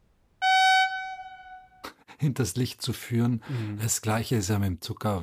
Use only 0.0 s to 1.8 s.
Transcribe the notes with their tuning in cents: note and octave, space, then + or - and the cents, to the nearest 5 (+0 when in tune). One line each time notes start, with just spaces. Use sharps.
F#5 +40
F#5 +5